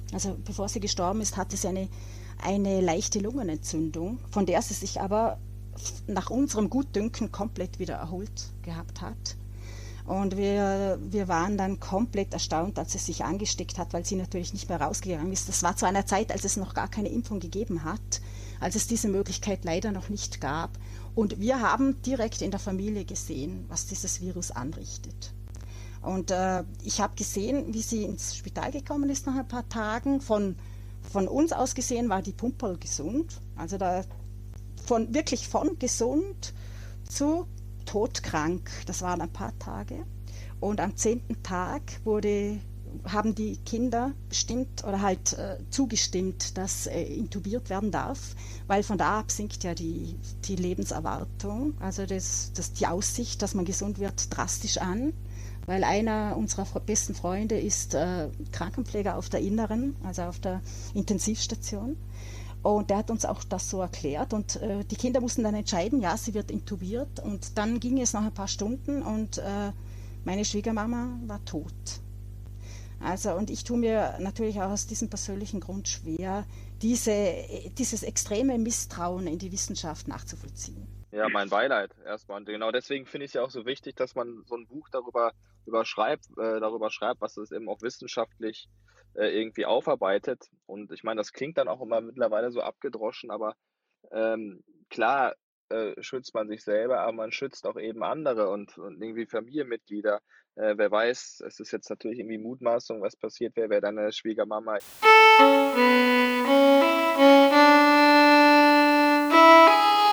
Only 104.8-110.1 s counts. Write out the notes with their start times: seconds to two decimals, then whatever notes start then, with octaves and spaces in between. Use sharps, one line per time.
105.04 A4
105.39 C#4
105.75 B3
106.47 C#4
106.82 E4
107.17 C#4
107.53 D4
109.31 E4
109.67 G#4